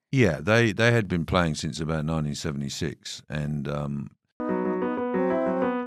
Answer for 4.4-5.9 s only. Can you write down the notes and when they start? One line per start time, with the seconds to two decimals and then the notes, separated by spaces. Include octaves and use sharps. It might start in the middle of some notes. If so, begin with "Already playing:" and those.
Already playing: B3 D#4
4.49 F#3
4.65 F#3
4.82 B3
4.97 B3
5.14 F#3 C4
5.30 E4
5.46 F#3
5.62 B3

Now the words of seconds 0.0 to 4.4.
Yeah, they they had been playing since about 1976, and um,